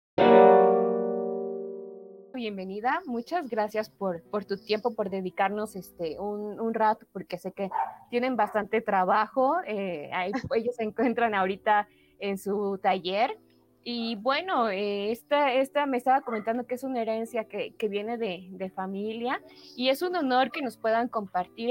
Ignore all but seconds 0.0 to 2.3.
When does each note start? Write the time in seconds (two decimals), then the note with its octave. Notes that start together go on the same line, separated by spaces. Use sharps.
0.18 F#3 G3 A#3 F#4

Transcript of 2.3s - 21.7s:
bienvenida. Muchas gracias por, por tu tiempo, por dedicarnos este, un, rato, porque sé que tienen bastante trabajo. Eh, ellos se encuentran ahorita en su taller y bueno, eh, esta, esta me estaba comentando que es una herencia que, viene de, familia y es un honor que nos puedan compartir